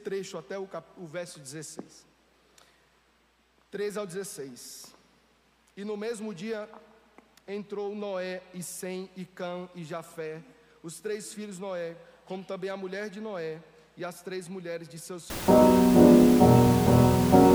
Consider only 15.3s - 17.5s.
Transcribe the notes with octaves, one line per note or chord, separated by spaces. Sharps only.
F#3 B3 D#4 G4
F3 G#3 B3 D4
E2 B2 F#3 A#3
E2 B2 F#3 B3
F#3 A#3 C#4 F#4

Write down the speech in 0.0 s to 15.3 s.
trecho, até o, cap... o verso 16. 13 ao 16. E no mesmo dia entrou Noé e Sem e Cã e Jafé, os três filhos Noé, como também a mulher de Noé e as três mulheres de seus